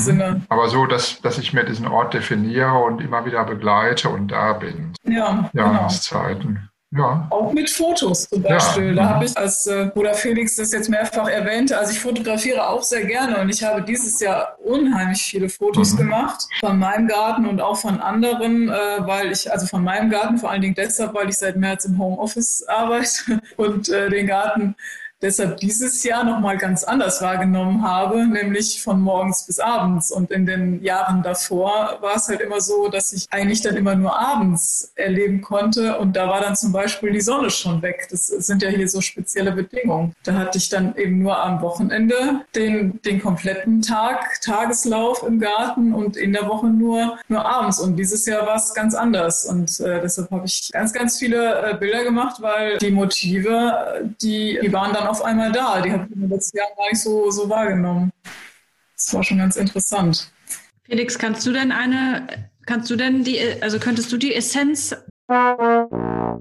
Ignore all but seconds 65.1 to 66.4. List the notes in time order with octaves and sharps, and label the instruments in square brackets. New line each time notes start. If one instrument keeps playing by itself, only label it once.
[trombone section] B3
A#3
A#1